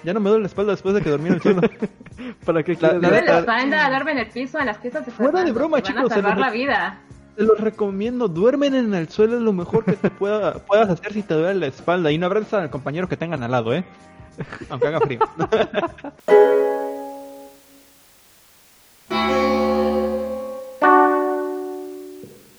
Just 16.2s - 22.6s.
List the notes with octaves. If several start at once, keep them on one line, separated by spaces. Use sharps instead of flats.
C#4 G#4 B4 D#5
D2 E4 F#4
C4 C#4
D4 F#4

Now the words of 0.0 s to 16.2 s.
Ya no me duele la espalda después de que dormí en el suelo. ¿Para qué La- la la espalda, duerme en el piso, en las piezas de Fuera de broma, te van chicos, a salvar la vida. Te los recomiendo, duermen en el suelo, es lo mejor que te pueda, puedas hacer si te duele la espalda. Y no abrazas al compañero que tengan al lado, ¿eh? Aunque haga frío.